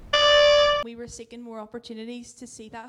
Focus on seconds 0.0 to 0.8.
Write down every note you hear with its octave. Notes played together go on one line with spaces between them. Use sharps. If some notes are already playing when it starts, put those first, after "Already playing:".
D5